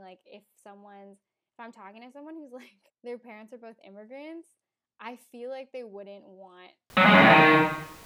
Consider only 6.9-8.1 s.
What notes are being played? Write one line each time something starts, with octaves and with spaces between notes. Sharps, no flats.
F#3
G#3
F#2
A2
D#3